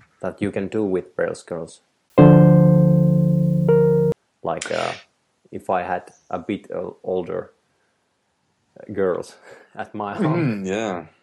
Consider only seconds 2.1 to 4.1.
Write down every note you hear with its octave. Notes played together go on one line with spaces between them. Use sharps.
D2 D3 F3 C5
A#4